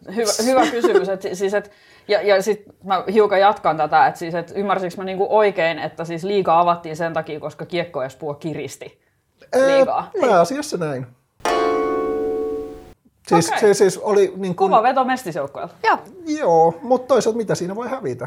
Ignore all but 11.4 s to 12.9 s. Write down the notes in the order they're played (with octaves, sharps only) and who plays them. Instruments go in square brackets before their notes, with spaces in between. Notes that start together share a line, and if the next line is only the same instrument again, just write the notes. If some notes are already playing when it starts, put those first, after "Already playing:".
[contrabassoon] D2 [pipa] F3 F#4 [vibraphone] C#4 E4 A4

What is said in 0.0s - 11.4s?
Hyvä, hyvä kysymys. Et, siis, et, ja ja sitten mä hiukan jatkan tätä, että siis, et ymmärsikö mä niinku oikein, että siis liiga avattiin sen takia, koska kiekko Espoo kiristi liigaa? Pääasiassa näin.